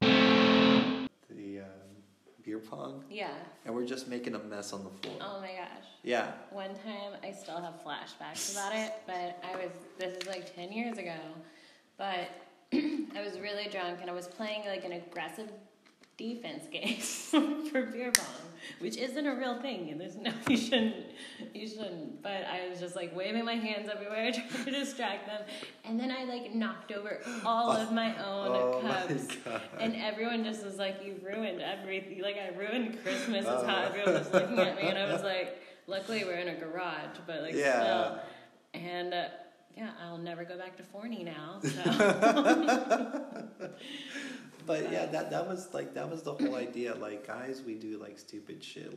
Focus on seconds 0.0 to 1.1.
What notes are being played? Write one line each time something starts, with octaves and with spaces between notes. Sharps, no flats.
A3 C4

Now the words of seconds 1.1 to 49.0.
the um, beer pong, Yeah. and we're just making a mess on the floor. Oh my gosh. Yeah, One time, I still have flashbacks about it, but I was, this is like 10 years ago, but I was really drunk and I was playing like an aggressive defense game for beer pong, which isn't a real thing, and there's no, you shouldn't, you shouldn't, but I was just like waving my hands everywhere trying to distract them, and then I like knocked over all of my own Oh cups. God. And everyone just was like, "You ruined everything! Like I ruined Christmas." Is Oh. how everyone was looking at me, and I was like, "Luckily, we're in a garage, but like Yeah. still." And uh, yeah, I'll never go back to Forney now. So but yeah, that that was like that was the whole idea. Like guys, we do like stupid shit.